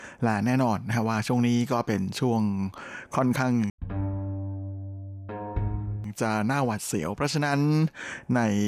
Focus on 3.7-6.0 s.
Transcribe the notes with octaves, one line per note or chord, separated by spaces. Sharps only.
F#2
G2
G#2
G#2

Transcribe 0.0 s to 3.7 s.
และแน่นอนนะว่าช่วงนี้ก็เป็นช่วงค่อนข้าง